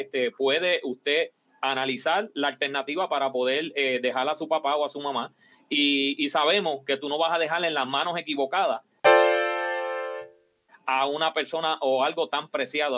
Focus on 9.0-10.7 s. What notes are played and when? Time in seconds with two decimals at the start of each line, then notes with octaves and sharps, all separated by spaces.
9.04 F4 A4 C5 D5 G5